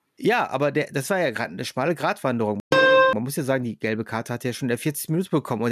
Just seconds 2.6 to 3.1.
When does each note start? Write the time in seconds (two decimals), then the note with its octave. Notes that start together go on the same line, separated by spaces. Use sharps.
2.72 C5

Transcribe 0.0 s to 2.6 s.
Ja, aber der, das war ja gerade eine schmale Gratwanderung.